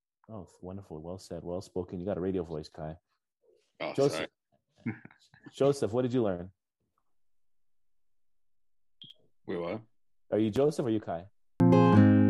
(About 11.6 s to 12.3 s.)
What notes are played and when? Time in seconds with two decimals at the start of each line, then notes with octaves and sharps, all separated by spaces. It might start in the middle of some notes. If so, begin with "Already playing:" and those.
Already playing: A#2 F3 C4
11.72 G#4 C5
11.92 G#2 G#3 C4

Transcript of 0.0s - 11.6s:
Oh, wonderful. Well said. Well spoken. You got a radio voice, Kai. Oh, Joseph. Joseph, what did you learn? Wait, what? Are you Joseph or you Kai?